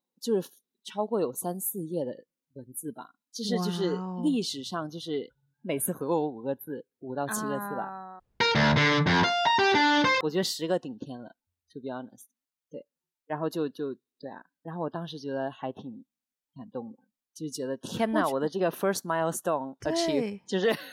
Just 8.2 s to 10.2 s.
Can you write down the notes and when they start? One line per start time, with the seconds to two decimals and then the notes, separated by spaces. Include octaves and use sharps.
8.41 A#4
8.55 D2
8.77 D3
9.07 F2
9.24 F5
9.46 A#5
9.59 G4
9.75 D4
10.05 C5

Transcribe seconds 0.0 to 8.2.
就是超过有三四页的文字吧，就是就是历史上就是 每次回我五个字，五到七个字吧，uh...